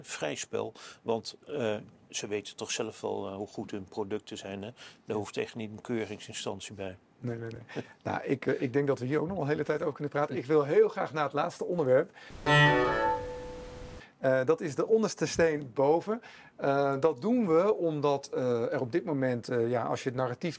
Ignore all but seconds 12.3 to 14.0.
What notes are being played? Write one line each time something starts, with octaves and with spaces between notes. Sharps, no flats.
D3
B2
A2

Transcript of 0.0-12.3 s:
vrij spel. Want ze weten toch zelf wel uh, hoe goed hun producten zijn. Hè? Daar hoeft echt niet een keuringsinstantie bij. Nee, nee, nee. nou, ik, ik denk dat we hier ook nog een hele tijd over kunnen praten. Ik wil heel graag naar het laatste onderwerp.